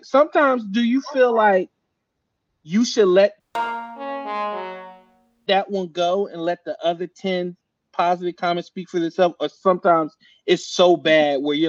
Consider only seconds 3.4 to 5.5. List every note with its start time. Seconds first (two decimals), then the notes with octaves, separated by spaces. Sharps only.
3.55 A#3
3.97 C#4
4.25 G#3
4.53 F#3